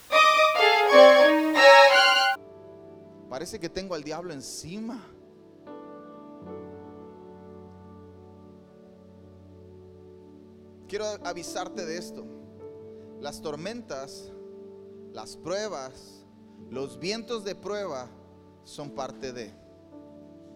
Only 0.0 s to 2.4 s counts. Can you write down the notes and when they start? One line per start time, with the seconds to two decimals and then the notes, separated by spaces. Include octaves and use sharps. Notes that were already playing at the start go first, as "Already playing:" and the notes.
0.13 D#5 D6 D#6
0.56 G#4 A4 F5
0.89 C4 D5 C#6 G#6
1.24 D#4
1.57 C#5 G#5 A#5 E6 A#6
1.93 G5 C6 F6 F#6